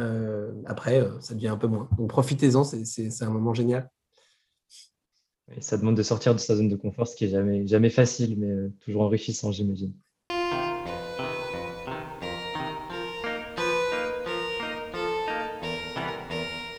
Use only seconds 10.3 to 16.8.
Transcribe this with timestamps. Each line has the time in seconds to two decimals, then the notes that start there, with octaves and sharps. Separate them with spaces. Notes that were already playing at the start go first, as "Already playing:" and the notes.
Already playing: F4
10.52 C3 D#3
10.86 F2 B4
11.19 C3 D#3
11.54 F2
11.87 C3 D#3
12.21 F2 A#4
12.55 C3 D#3
12.90 F3 A#4
13.24 A#3 D#4
13.58 F3 B4
13.92 A#3 D#4
14.26 F3 A#4
14.60 A#3 D#4
14.94 F3 A4
15.28 A#3 D#4
15.62 E2 A#4
15.96 C3 E3 G3 B3
16.30 E2 A#4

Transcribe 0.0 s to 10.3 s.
après, ça devient un peu moins. Donc profitez-en, c'est un moment génial. Et ça demande de sortir de sa zone de confort, ce qui est jamais, jamais facile, mais toujours enrichissant, j'imagine.